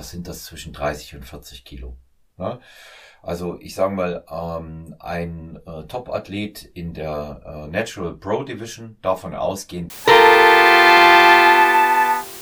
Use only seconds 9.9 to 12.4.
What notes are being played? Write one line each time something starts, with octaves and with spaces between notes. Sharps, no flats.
B3 F4 G4 A4 A#4 A5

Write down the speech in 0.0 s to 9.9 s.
sind das zwischen 30 und 40 Kilo. Ja? Also ich sage mal, ähm, ein äh, Top-Athlet in der äh, Natural Pro Division, davon ausgehend,